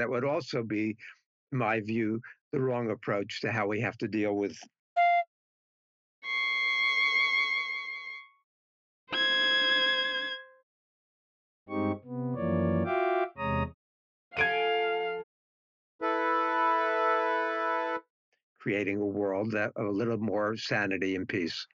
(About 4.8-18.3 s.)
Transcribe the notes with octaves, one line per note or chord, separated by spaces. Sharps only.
F5
C#6 C7
C5 G#6
G2 G#3 C4 D#4 G4 C#6
C3 B3
F#2 E3 F3 A#3 C#5 D5
F4 F#4 E5 F5 G5 D6
E2 C3 G#3 C#5 A#5 D#6
F3 A4 F5 G#5 G#6 D7 D#7
E4 A4 B4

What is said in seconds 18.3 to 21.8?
creating a world that a little more sanity and peace.